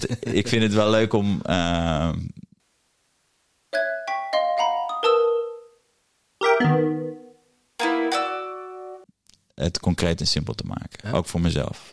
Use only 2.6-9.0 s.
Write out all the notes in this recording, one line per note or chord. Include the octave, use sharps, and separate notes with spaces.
C#5 E5 F#6 G#6
G5 C#6 B6
D#5 F5 C6
D#5 F5 F#5 A#5 B5
D#6
A#4 B4 A5 D#6 E6 E7
G4 A#4 E5 G5
D#3 B3
A#3 B3 E4
F#4 D5 E6